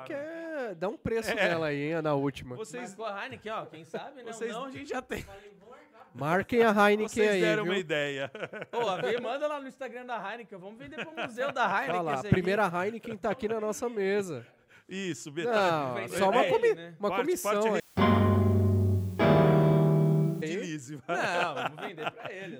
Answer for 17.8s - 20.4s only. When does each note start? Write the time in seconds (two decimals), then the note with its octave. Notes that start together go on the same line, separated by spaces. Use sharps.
17.97 G2 F#3 G#3 A#3 C6
19.19 D#3 F#3 G3 A#3 E4 G#4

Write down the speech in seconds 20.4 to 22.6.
Redilize, vai. Não, vamos vender pra ele.